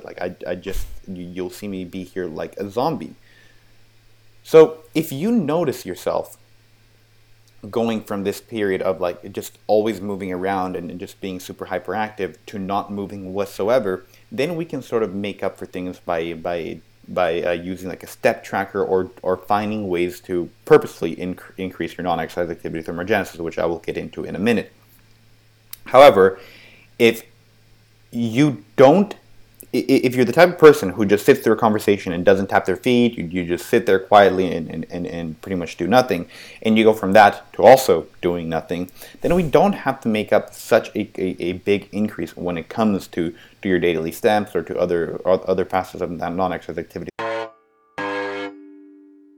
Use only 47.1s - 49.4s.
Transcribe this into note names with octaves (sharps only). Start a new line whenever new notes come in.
A2
G2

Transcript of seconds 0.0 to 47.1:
Like I, I just you, you'll see me be here like a zombie. So if you notice yourself going from this period of like just always moving around and just being super hyperactive to not moving whatsoever, then we can sort of make up for things by by by uh, using like a step tracker or or finding ways to purposely inc- increase your non-exercise activity thermogenesis, which I will get into in a minute. However, if you don't if you're the type of person who just sits through a conversation and doesn't tap their feet, you, you just sit there quietly and, and, and, pretty much do nothing, and you go from that to also doing nothing, then we don't have to make up such a, a, a big increase when it comes to, to your daily steps or to other or other facets of non-exercise activity